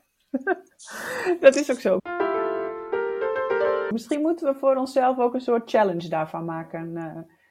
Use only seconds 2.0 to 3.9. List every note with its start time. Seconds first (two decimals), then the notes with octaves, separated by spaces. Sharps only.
2.05 F4
2.20 E4 G4
2.34 F4 A4
2.92 G4 A#4
3.21 A4 C5
3.35 A4 C5
3.50 G4 A#4
3.60 D5
3.65 A4 C5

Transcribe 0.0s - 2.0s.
dat is ook zo.